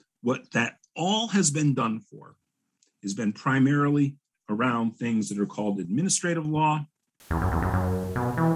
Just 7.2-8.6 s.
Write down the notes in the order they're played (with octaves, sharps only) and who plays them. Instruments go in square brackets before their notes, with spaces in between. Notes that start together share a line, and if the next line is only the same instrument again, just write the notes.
[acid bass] E2
F#2
E2
F#2
F#2
B2
E3